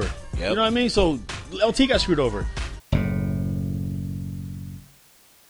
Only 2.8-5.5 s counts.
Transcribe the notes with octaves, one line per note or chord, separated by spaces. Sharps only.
F#1 A2